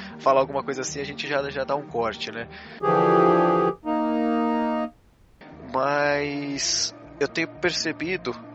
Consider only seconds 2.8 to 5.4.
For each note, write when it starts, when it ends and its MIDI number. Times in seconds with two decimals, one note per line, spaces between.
2.82 3.69 50
2.82 3.69 52
2.82 3.69 53
2.82 3.69 67
2.82 3.69 68
3.85 4.84 58
3.85 4.84 63